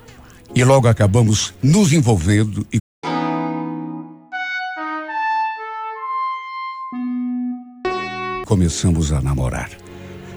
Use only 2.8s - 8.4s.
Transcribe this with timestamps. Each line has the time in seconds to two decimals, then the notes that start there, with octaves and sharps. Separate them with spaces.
3.03 E3 B3 C#4 D#4
4.33 F#5
4.77 D#4
5.09 A5
5.59 A4
5.98 C6
6.92 B3
7.85 E1 F#4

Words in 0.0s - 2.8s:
e logo acabamos nos envolvendo e